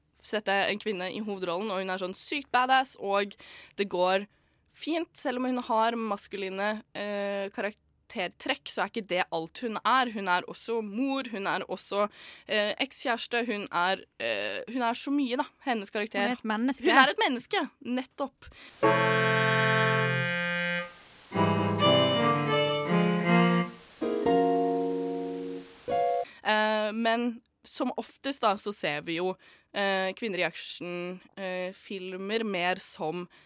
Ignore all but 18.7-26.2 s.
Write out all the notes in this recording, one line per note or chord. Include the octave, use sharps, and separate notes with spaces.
C3 F3 A3 E4 A4 C#5
G#2 E3 G3
C3 E3 D5
D3 A#3
A4 D5
F3 G#3
F3 A#3
A#3 C4 D#4 E4 G#4 A#4
F3 C#4 F#4 A#4 F5 A#5
B4 C#5 F5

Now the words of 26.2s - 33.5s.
Eh, men som oftest da, så ser vi jo eh, kvinner i actionfilmer mer som